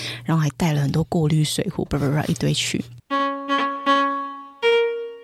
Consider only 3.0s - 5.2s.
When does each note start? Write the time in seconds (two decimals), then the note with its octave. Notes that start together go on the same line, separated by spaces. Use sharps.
3.10 C#4
3.48 C#4
3.86 C#4
4.62 A#4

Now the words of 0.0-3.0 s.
然后还带了很多过滤水壶，巴拉巴拉一堆去。